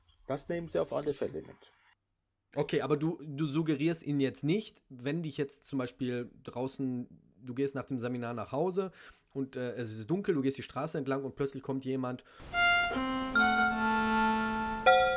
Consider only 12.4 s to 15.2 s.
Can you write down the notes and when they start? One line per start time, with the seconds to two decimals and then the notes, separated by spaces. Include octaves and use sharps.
12.54 F5
12.93 C4
13.35 A3 F#5 F6
13.73 A3 A5
14.86 C5 F#5 F6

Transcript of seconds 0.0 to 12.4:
Das nehmen sie auf alle Fälle mit. Okay, aber du, du suggerierst ihnen jetzt nicht, wenn dich jetzt zum Beispiel draußen, du gehst nach dem Seminar nach Hause und äh, es ist dunkel, du gehst die Straße entlang und plötzlich kommt jemand